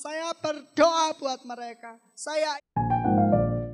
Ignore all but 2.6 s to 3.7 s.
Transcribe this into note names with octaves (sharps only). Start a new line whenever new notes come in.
A#1 G#5
G5
G#2 F3 A#3 F#5
F5
A#1 D5